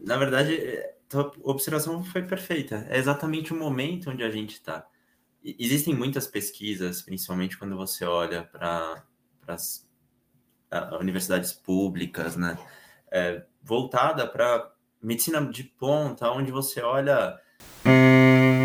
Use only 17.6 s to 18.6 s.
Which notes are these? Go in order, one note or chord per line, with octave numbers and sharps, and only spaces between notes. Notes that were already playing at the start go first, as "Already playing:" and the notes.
C3